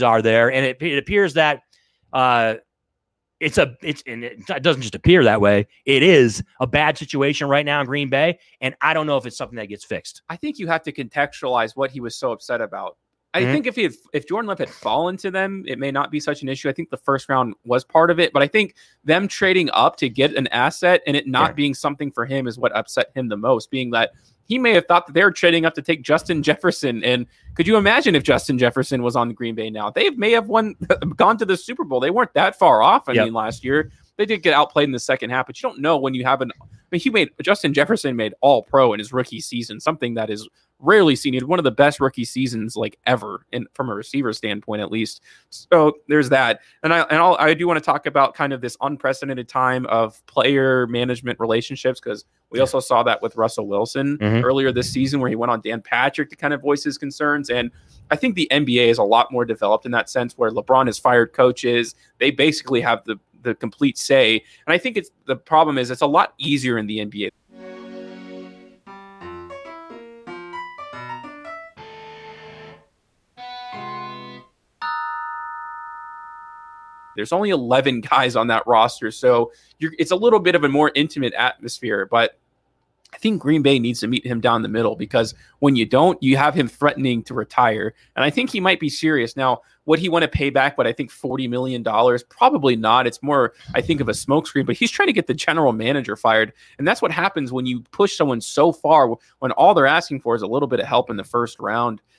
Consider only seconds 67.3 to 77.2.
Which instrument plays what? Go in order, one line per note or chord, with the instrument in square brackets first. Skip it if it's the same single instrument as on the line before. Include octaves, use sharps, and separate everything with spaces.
[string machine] F#3 A#3 C#4 F#4 C#5
[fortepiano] G3
F2
C#5
E4
A#3
F3
B5
D5
B2
A#5
D4
E5
[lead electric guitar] D#2 A4
[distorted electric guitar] B3 B4 [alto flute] F#5
[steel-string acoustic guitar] C3 G#3 F4 [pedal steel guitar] C6
[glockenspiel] A#5 D#6 E6 F#6 A6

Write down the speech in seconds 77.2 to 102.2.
There's only 11 guys on that roster, so it's a little bit of a more intimate atmosphere. But I think Green Bay needs to meet him down the middle because when you don't, you have him threatening to retire. And I think he might be serious. Now, would he want to pay back what I think $40 million? Probably not. It's more, I think, of a smokescreen, but he's trying to get the general manager fired. And that's what happens when you push someone so far when all they're asking for is a little bit of help in the first round.